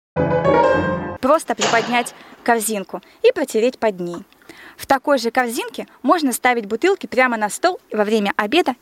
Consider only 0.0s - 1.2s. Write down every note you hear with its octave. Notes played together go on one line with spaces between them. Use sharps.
E2 C#3 E3 B4
B4
E2 C3 D#3 C#5
A#4
C5
G1 F2 D3 F3
F3